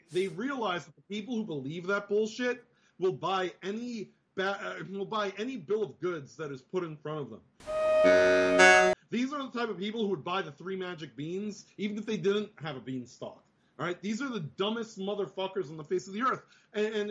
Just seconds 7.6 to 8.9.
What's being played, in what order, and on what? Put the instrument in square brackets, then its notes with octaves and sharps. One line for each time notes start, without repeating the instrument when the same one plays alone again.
[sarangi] D#5
[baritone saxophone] F#2
F#3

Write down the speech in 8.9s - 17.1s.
These are the type of people who would buy the three magic beans even if they didn't have a beanstalk. All right, these are the dumbest motherfuckers on the face of the earth, and, and